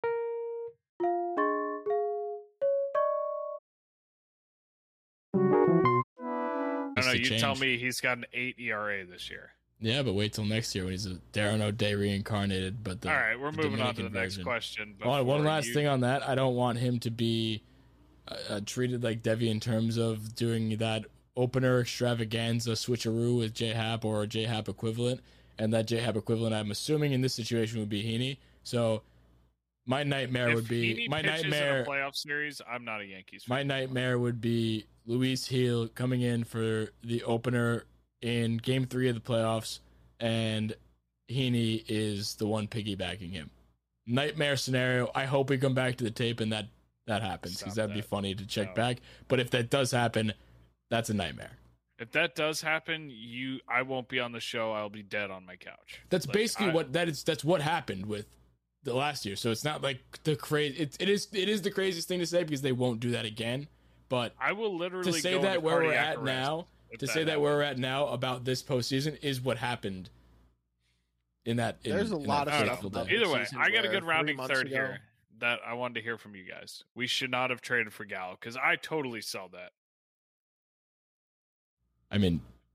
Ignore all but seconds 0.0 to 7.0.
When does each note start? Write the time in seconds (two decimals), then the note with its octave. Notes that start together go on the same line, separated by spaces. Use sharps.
0.04 A#4
1.00 F4 F5
1.37 D4 G#4 D#5 C6 C#6 A6
1.86 G#4 F5
2.62 C#5
2.95 D5 D#5 C#6
5.34 C#3 F#3 G3 F#4
5.51 D4 G#4 A#4
5.68 E3 F3 E4
5.84 B2 C6
6.20 B3 D4 E4 B4
6.54 C#4